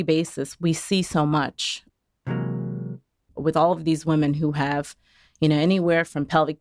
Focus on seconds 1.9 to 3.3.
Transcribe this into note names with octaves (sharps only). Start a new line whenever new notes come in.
C3 E3 F#3 G#3 A#3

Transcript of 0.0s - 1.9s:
basis, we see so much